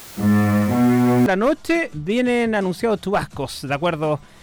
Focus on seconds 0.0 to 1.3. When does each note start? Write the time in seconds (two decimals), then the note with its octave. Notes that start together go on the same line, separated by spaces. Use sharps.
0.19 G#2
0.75 B2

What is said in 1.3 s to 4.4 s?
la noche vienen anunciados chubascos, de acuerdo